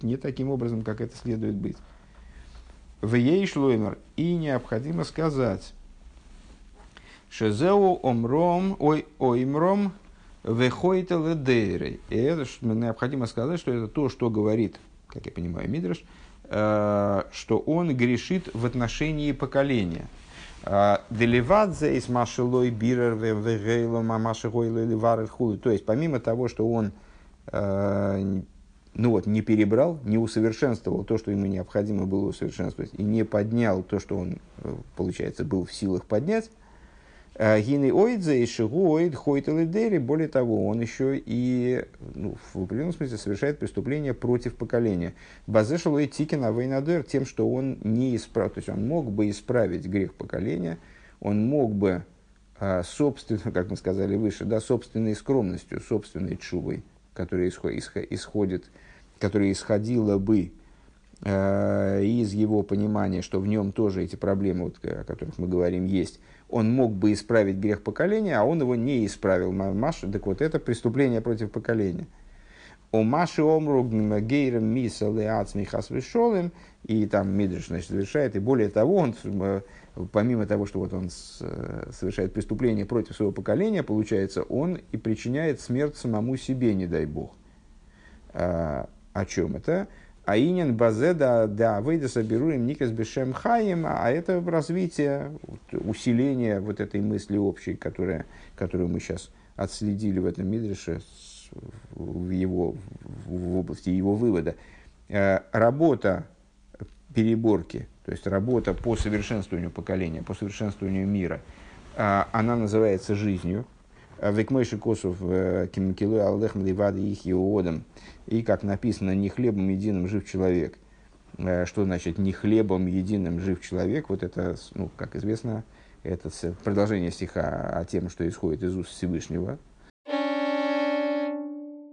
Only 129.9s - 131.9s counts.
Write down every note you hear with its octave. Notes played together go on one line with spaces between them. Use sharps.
C#4 D4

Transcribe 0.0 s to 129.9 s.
не таким образом, как это следует быть в ей шлоймер. И необходимо сказать, Шезеу омром, ой, оймром, вехойта ледейрей. И это необходимо сказать, что это то, что говорит, как я понимаю, Мидраш, э, что он грешит в отношении поколения. Э, Деливадзе из машелой бирер вегейло мамаши гойла То есть, помимо того, что он э, ну вот, не перебрал, не усовершенствовал то, что ему необходимо было усовершенствовать, и не поднял то, что он, э, получается, был в силах поднять, Гины ойдзе и шигу ойд хойтеледери, более того, он еще и ну, в определенном смысле совершает преступление против поколения. Базешал и тикин авейнадер тем, что он не исправил, то есть он мог бы исправить грех поколения, он мог бы а, собственно, как мы сказали выше, да, собственной скромностью, собственной чувой, которая исходит которая исходила бы э, из его понимания, что в нем тоже эти проблемы, вот, о которых мы говорим, есть, он мог бы исправить грех поколения, а он его не исправил. Маша, так вот, это преступление против поколения. О Маши Омру Гейрем Миса Леац Михас Вишолем, и там Мидриш значит, совершает, и более того, он, э, помимо того, что вот он э, совершает преступление против своего поколения, получается, он и причиняет смерть самому себе, не дай бог. А, о чем это? Аинин базе да да выйда соберуем никас бешем хаим, а это развитие, усиление вот этой мысли общей, которая, которую мы сейчас отследили в этом мидрише в, его, в области его вывода. Э, работа переборки, то есть работа по совершенствованию поколения, по совершенствованию мира, э, она называется жизнью, Векмойши косов э, кимкилу алдехм ливады их иодом. И как написано, не хлебом единым жив человек. Э, что значит не хлебом единым жив человек? Вот это, ну, как известно, это продолжение стиха о тем, что исходит из уст Всевышнего.